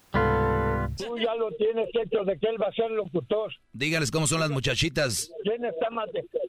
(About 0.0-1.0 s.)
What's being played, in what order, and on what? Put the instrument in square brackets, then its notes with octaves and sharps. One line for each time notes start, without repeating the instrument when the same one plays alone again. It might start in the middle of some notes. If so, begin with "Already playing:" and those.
[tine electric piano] C#2 G#2 C3 [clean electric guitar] G3 B3 F4 [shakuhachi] A4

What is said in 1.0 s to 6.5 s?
Tú ya lo tienes hecho de que él va a ser locutor. Dígales cómo son las muchachitas. ¿Quién está más? de-